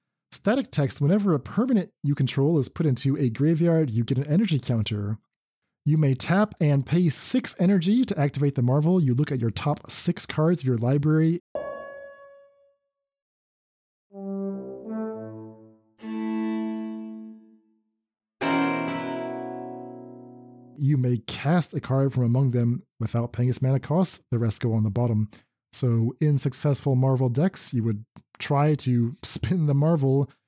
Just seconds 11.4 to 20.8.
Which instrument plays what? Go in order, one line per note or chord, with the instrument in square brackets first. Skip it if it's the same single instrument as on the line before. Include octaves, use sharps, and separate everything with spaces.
[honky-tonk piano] C#5
[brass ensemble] G3
C2
A3
A2
[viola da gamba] A3 E4
[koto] B2 E3 C#4 A#4 C5 F#5
F#3 E4